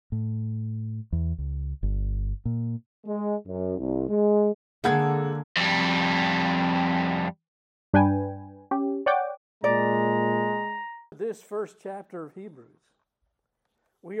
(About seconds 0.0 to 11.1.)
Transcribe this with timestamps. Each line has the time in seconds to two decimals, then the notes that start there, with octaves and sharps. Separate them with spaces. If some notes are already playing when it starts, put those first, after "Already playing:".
0.12 A2
1.12 E2
1.38 C#2
1.83 G1
2.45 A#2
3.05 G#3
3.46 F#2
3.77 C2
4.09 G#3
4.84 D3 G#3 A#3 G#4 A4 F#5 G#6
5.57 F2 G3
7.93 G2 D4 B4 G5 G#5
8.71 C#4 G4
9.06 C#5 D5 F#5 G5 D6
9.64 A#2 G#3 D5 A#5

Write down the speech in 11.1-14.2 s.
this first chapter of Hebrews, we